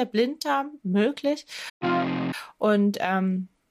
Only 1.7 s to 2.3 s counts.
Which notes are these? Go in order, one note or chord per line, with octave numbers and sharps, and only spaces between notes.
C3 F3 C4 D#4 F4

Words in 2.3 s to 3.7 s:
Und ähm,